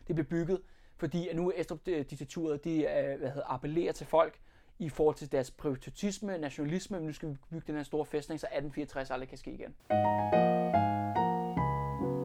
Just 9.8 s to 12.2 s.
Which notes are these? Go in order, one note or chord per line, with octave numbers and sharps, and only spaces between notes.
G#2 D#5 F#5
A#5
G#5
F3 A#3 D#5 F#5
G#2 F5 G#5
F3 A#3 F#5 A#5
C#2 G#5 B5
C#3 F#3 B3